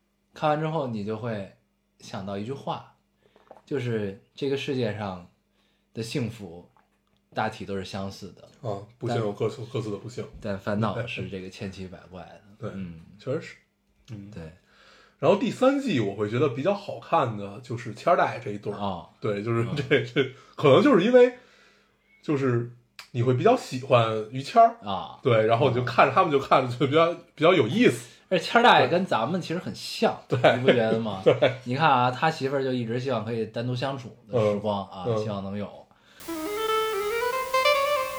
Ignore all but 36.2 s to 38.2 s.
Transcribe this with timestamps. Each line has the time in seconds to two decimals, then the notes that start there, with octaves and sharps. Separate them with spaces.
36.28 E4
36.36 D#4
36.47 G#4
36.57 A4
36.68 A4
36.94 G4
37.00 G#4
37.11 A#4
37.21 B4
37.32 C5
37.54 C5
37.65 D5
37.75 C#5
37.86 D5
37.97 C5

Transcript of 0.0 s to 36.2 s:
看完之后你就会想到一句话，就是这个世界上的幸福大体都是相似的，啊，不幸有各自各自的不幸。但烦恼是这个千奇百怪的。对嗯，确实是。嗯，对，然后第三季我会觉得比较好看的就是谦儿大爷这一对儿。哦，对，就是这这，可能就是因为，就是你会比较喜欢于谦儿，啊，对，然后你就看着他们就看着就比较比较有意思。而且谦儿大爷跟咱们其实很像，对你不觉得吗？对，你看啊，他媳妇儿就一直希望可以单独相处的时光啊，嗯嗯希望能有。